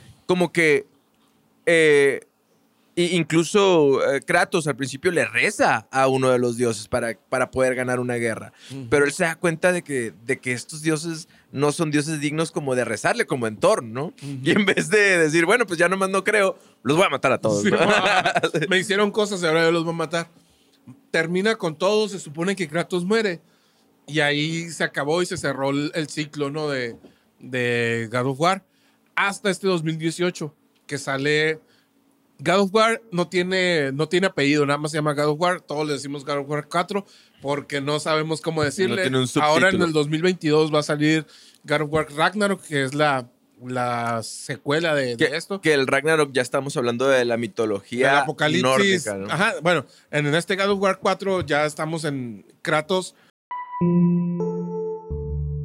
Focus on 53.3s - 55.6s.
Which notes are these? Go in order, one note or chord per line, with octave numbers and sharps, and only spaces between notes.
B5
F3
A4
D2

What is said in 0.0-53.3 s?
como que eh, i- incluso eh, Kratos al principio le reza a uno de los dioses para, para poder ganar una guerra. Pero él se da cuenta de que, de que estos dioses no son dioses dignos como de rezarle, como en Thor, ¿no? Y en vez de decir, bueno, pues ya nomás no creo, los voy a matar a todos. Sí, ¿no? me hicieron cosas y ahora yo los voy a matar. Termina con todo, se supone que Kratos muere. Y ahí se acabó y se cerró el, el ciclo, ¿no? De, de God of War. Hasta este 2018, que sale... God of War no tiene, no tiene apellido, nada más se llama God of War. Todos le decimos God of War 4 porque no sabemos cómo decirle. Ahora en el 2022 va a salir God of War Ragnarok, que es la, la secuela de, de que, esto. que el Ragnarok ya estamos hablando de la mitología apocalipsis. nórdica, ¿no? Ajá, bueno, en, en este God of War 4 ya estamos en Kratos.